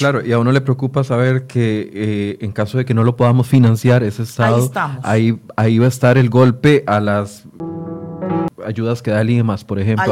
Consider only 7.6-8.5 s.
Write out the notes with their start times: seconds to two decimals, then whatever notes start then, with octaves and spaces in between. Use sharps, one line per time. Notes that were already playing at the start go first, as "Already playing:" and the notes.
Already playing: E3 F#3
7.86 E3
8.22 F#3
8.30 E3